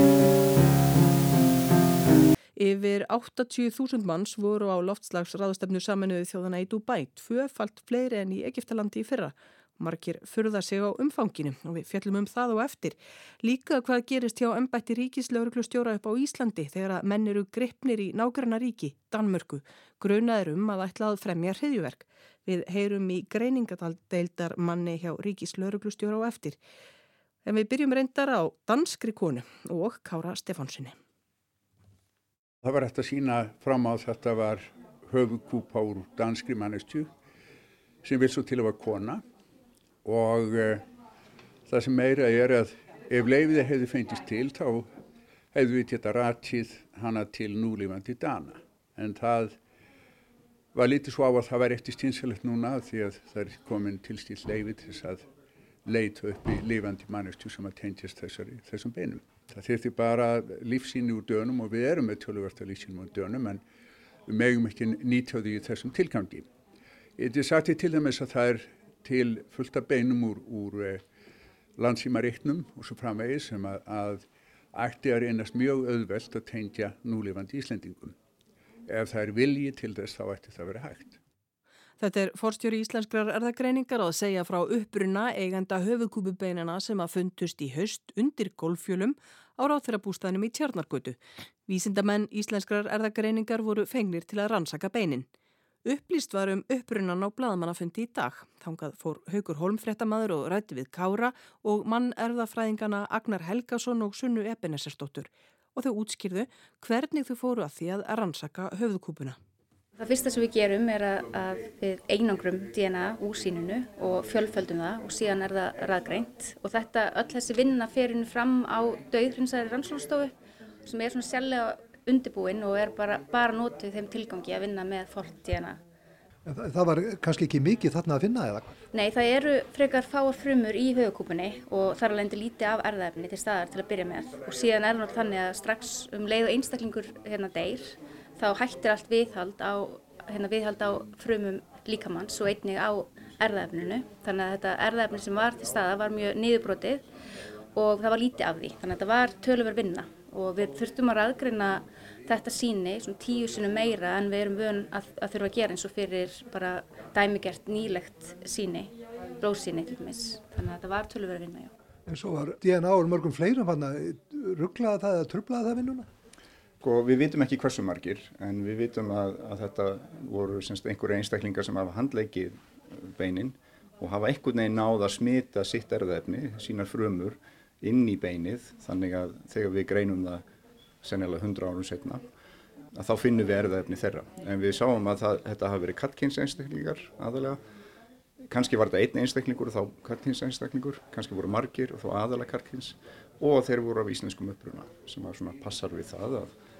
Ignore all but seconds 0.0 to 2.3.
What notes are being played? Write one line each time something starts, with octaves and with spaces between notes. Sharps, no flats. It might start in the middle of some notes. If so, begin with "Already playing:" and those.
Already playing: C#3 G3 C#4
C#3 G3 C#4
C#2 C#3 F3
C#2 C#3 F3
C3 F3 C4
C3 F3 C4
C2 C3 D#3